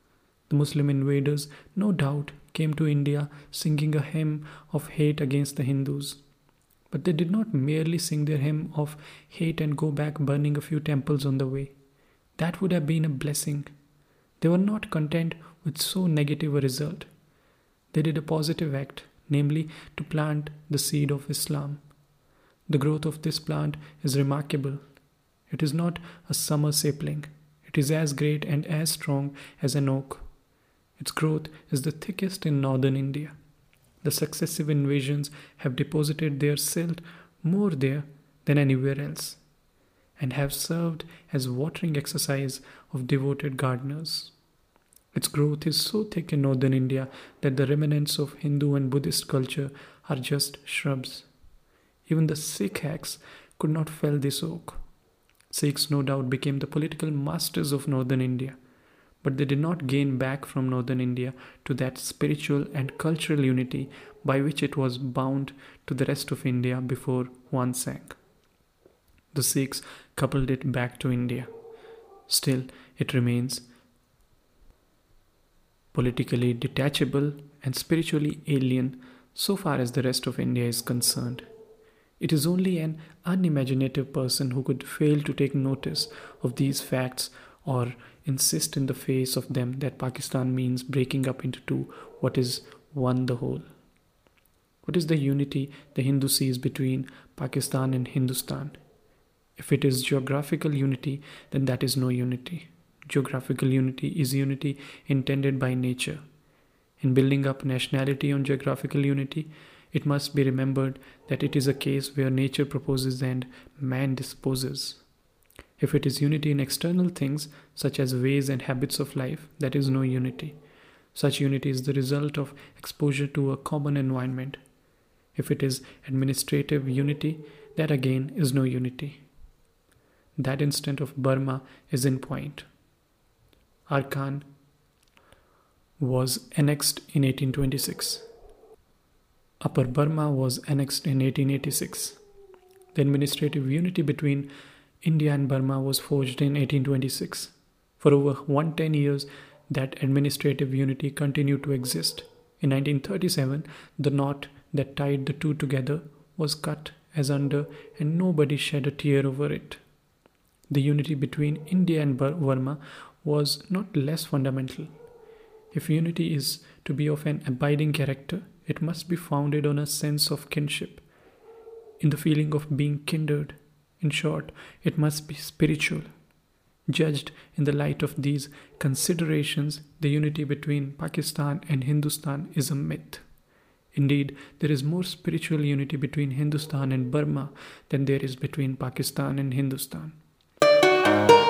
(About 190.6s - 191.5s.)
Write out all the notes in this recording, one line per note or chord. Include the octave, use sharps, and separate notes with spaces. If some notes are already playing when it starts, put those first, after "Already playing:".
D5
F#4
G#2
A#4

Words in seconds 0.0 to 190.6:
The Muslim invaders, no doubt, came to India singing a hymn of hate against the Hindus. But they did not merely sing their hymn of hate and go back burning a few temples on the way. That would have been a blessing. They were not content with so negative a result. They did a positive act, namely to plant the seed of Islam. The growth of this plant is remarkable. It is not a summer sapling, it is as great and as strong as an oak. Its growth is the thickest in northern India. The successive invasions have deposited their silt more there than anywhere else, and have served as watering exercise of devoted gardeners. Its growth is so thick in northern India that the remnants of Hindu and Buddhist culture are just shrubs. Even the Sikh hacks could not fell this oak. Sikhs no doubt became the political masters of northern India, but they did not gain back from northern India to that spiritual and cultural unity by which it was bound to the rest of India before Hiuen Tsang. The Sikhs coupled it back to India. Still, it remains politically detachable and spiritually alien so far as the rest of India is concerned. It is only an unimaginative person who could fail to take notice of these facts or insist in the face of them that Pakistan means breaking up into two what is one the whole. What is the unity the Hindu sees between Pakistan and Hindustan? If it is geographical unity, then that is no unity. Geographical unity is unity intended by nature. In building up nationality on geographical unity, it must be remembered that it is a case where nature proposes and man disposes. If it is unity in external things, such as ways and habits of life, that is no unity. Such unity is the result of exposure to a common environment. If it is administrative unity, that again is no unity. That instant of Burma is in point. Arakan was annexed in 1826. Upper Burma was annexed in 1886. The administrative unity between India and Burma was forged in 1826. For over 110 years, that administrative unity continued to exist. In 1937, the knot that tied the two together was cut as under, and nobody shed a tear over it. The unity between India and Burma was not less fundamental. If unity is to be of an abiding character, it must be founded on a sense of kinship, in the feeling of being kindred. In short, it must be spiritual. Judged in the light of these considerations, the unity between Pakistan and Hindustan is a myth. Indeed, there is more spiritual unity between Hindustan and Burma than there is between Pakistan and Hindustan.